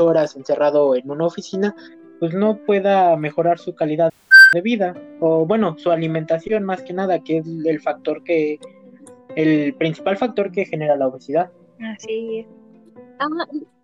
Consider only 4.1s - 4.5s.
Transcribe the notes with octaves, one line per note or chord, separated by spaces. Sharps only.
G6